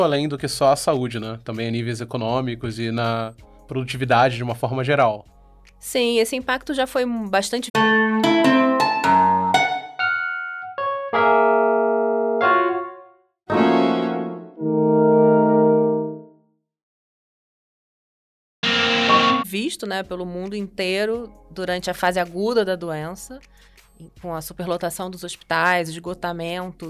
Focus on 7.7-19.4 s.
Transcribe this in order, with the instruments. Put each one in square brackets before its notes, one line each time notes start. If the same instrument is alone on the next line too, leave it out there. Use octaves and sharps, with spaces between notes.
[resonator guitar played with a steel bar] A3
E4
C4
A5
F#2
F#5
[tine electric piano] F#5 F6
C#5
A#3 G#4 A#4 E5
F4 F#4 C#5 F5
[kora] F3 A3 D#4 [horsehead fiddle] A#3 F#4 [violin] C#4 E5
[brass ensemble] D#3 A3 D#4 G4 A#4
[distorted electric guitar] A#3 C4
[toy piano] D#5 A#5 C#6